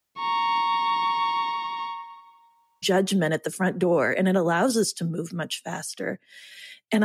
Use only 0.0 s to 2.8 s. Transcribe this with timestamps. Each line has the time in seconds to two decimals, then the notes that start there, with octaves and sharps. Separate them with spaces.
0.18 A#5 C#6